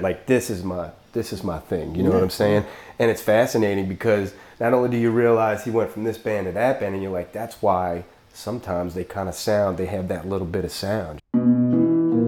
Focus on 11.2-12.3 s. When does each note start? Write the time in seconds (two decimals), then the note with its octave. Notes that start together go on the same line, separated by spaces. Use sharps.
11.34 B2
11.73 E3
12.12 A#2